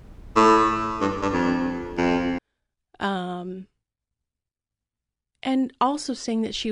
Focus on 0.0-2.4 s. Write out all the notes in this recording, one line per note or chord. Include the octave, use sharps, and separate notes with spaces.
A2
G2
G2
F2
F2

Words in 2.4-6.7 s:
Um, and also saying that she